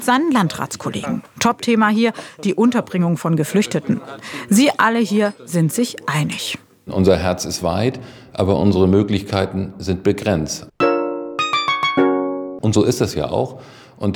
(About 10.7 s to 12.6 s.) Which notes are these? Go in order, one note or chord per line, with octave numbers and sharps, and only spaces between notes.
D4 F4 A#4 C#5 E6
D#6
D6
C#6
C#6
C#4 F#4 A#4 C#5